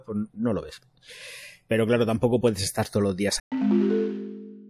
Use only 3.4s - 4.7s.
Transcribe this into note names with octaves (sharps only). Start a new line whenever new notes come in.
C4
G#3
F4
G4
A4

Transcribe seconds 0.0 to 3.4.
pues no lo ves. Pero claro, tampoco puedes estar todos los días